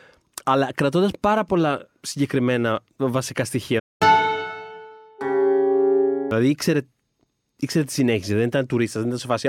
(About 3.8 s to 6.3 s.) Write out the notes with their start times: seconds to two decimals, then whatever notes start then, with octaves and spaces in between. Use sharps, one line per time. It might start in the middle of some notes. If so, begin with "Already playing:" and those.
4.02 A4 F#5
5.21 C#3 G4